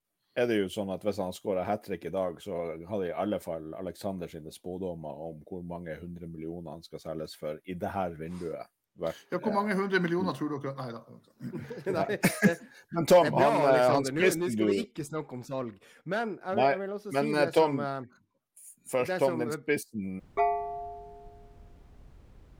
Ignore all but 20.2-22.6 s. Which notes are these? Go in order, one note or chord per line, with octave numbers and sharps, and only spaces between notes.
G#4 F5 A5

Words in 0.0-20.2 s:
er det jo sånn at Hvis han skårer hat trick i dag, så hadde i alle fall Alexander sine spådommer om hvor mange hundre millioner han skal selges for i det her vinduet. vært, Ja, hvor mange hundre millioner tror dere Nei da. Nei, det, det Men Tom, bra, han, eh, han Alexander. Nå, nå skal vi ikke snakke om salg. Men jeg jeg vil også si men, det Tom, som eh, Først, om som- den spissen